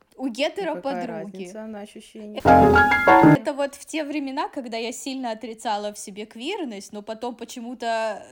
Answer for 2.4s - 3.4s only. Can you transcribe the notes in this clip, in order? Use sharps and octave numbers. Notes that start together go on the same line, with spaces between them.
F1 C4 D#5 F5 G#5
E1 G#4
G#5 F6 G#6
G#6 C7
E4 C#5 F#5 A5 A#5
D3 D#3 D4